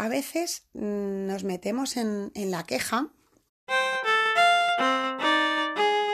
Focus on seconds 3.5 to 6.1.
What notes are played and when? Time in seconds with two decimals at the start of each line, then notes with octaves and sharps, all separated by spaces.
3.69 C5 G5
4.05 A4
4.36 F5
4.78 C4
5.20 D#4 D5
5.76 G#4